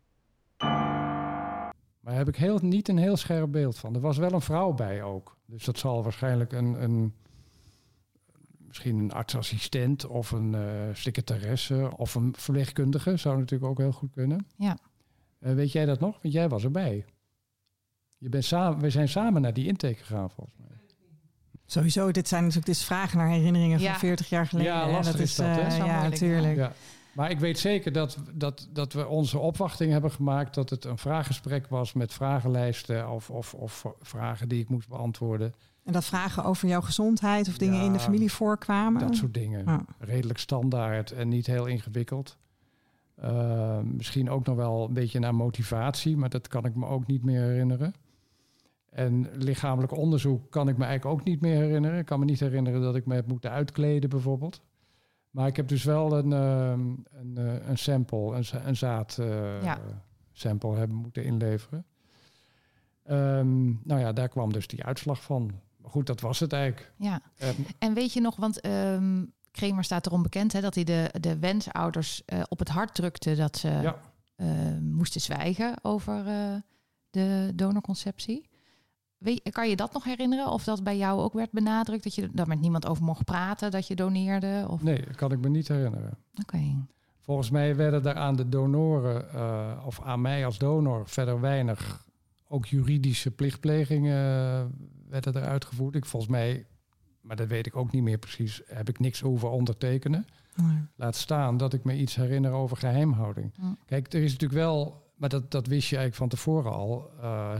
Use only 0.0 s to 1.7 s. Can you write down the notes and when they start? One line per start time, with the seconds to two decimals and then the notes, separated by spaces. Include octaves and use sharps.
0.60 G1 D2 D6 F#7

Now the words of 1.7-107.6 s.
Maar daar heb ik heel, niet een heel scherp beeld van. Er was wel een vrouw bij ook. Dus dat zal waarschijnlijk een, een misschien een artsassistent of een eh, secretaresse of een verpleegkundige. Zou natuurlijk ook heel goed kunnen. Ja. Eh, weet jij dat nog? Want jij was erbij. Je bent samen, we zijn samen naar die intake gegaan volgens mij. Sowieso, dit zijn natuurlijk dit is vragen naar herinneringen Ja. van 40 jaar geleden. Ja, lastig is dat, eh, Dat ja, moeilijk, natuurlijk. Ja. Maar ik weet zeker dat, dat, dat we onze opwachting hebben gemaakt dat het een vraaggesprek was met vragenlijsten of, of, of vragen die ik moest beantwoorden. En dat vragen over jouw gezondheid of dingen Ja, in de familie voorkwamen. Dat soort dingen. Ah. Redelijk standaard en niet heel ingewikkeld. Uh, misschien ook nog wel een beetje naar motivatie, maar dat kan ik me ook niet meer herinneren. En lichamelijk onderzoek kan ik me eigenlijk ook niet meer herinneren. Ik kan me niet herinneren dat ik me heb moeten uitkleden bijvoorbeeld. Maar ik heb dus wel een, uh, een, uh, een sample, een, za- een zaad Ja. sample hebben moeten inleveren. Um, nou ja, daar kwam dus die uitslag van. Maar goed, dat was het eigenlijk. Ja. En En weet je nog, want ehm Kramer staat erom bekend hè, dat hij de, de wensouders eh, op het hart drukte dat ze ja, eh, moesten zwijgen over eh, de donorconceptie. Weet, kan je dat nog herinneren? Of dat bij jou ook werd benadrukt dat je daar met niemand over mocht praten, dat je doneerde? Of... nee, dat kan ik me niet herinneren. Oké. Volgens mij werden daar aan de donoren, uh, of aan mij als donor, verder weinig ook juridische plichtplegingen uh, werden er uitgevoerd. Ik volgens mij, maar dat weet ik ook niet meer precies, heb ik niks hoeven ondertekenen. Nee. Laat staan dat ik me iets herinner over geheimhouding. Kijk, er is natuurlijk wel, maar dat, dat wist je eigenlijk van tevoren al, uh,